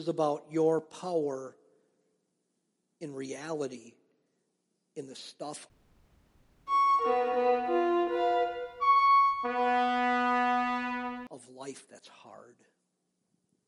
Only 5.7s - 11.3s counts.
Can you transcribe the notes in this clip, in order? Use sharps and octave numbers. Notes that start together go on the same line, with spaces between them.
C#6
B3 A#4
B3
F4
B4 F5
C#6
B3